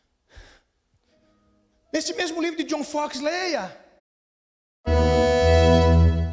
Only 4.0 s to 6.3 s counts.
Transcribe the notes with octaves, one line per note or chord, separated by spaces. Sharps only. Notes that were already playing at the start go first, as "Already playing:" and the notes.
D#2 B3 E5
E2